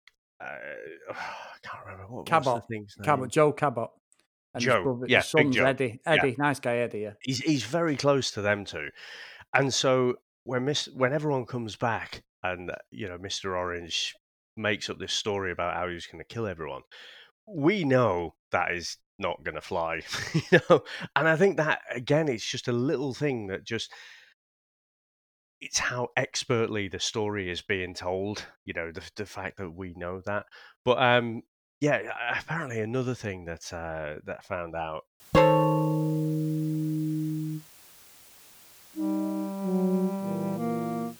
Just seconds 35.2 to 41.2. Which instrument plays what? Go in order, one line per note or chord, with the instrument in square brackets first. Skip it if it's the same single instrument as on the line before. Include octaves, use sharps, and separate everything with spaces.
[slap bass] D#3 [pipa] A4 C5 C#5
[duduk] G3 [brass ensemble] D#4
[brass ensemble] F#3
A#2 E3
[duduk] A#3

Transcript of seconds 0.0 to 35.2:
uh, I can't remember what what's the Cabot, thing's name. Cabot, Joe Cabot, and his Joe, brother- yeah, his son's Joe. Eddie, Yeah. Eddie, nice guy, Eddie. Yeah, he's he's very close to them too, and so when Miss when everyone comes back and uh, you know Mister Orange makes up this story about how he's going to kill everyone, we know that is not going to fly, you know. And I think that again, it's just a little thing that just it's how expertly the story is being told. You know, the the fact that we know that. But um, yeah, apparently another thing that uh, that I found out.